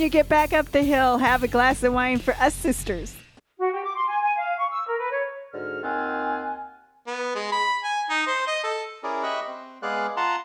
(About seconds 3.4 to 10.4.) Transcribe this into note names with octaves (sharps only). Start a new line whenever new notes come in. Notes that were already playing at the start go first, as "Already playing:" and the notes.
F#4
G4
D6
C6
G#5
G#5
F5
C#6
E6
A#4
B4
C#5
G#2 D3 F#4 F6
D#2 D#3 C4 F4 F#5 G#5
B3
G#3
B5
G#5
D#4
C5
D#5
A4
C#4 E4 G#4 A#4 D5
G4 D#5 E5 B5 C#6 F#6
C4
G#3 B3 G#4 D5 F5 F#6
F4 F#5 A5 A#5 C6